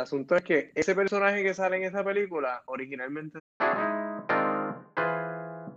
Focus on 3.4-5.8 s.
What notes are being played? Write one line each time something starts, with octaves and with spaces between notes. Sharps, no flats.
C4 D4 E4 F#4 G#4
G#3 D#4 E4
D#3 G#3 C4 D4 F4 A#4
E3 F4 G#4 B4 C5